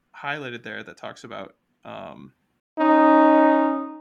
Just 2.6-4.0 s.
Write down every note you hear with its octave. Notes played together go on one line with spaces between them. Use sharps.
C#4 D#4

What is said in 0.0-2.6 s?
highlighted there that talks about um,